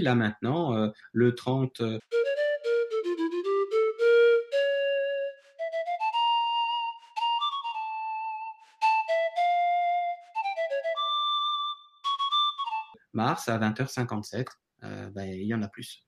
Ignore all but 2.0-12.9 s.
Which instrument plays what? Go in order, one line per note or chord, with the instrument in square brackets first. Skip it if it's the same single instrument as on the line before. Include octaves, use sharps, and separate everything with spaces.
[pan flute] A#4
C#5
D5
A#4
A4
F4
E4
F4
G4
A4
A#4
C#5
E5
E5
F5
A5
A#5
A5
A#5
D6
C#6
A#5
A5
A5
E5
F5
A5
G5
E5
C#5
E5
D6
C#6
C#6
D6
C#6
A#5
A5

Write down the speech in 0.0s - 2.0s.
Là maintenant, le 30